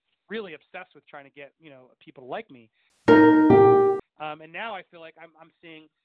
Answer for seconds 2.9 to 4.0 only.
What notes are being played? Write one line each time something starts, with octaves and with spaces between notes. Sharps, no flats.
D#4 A#4
G4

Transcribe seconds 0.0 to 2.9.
really obsessed with trying to get you know people to like me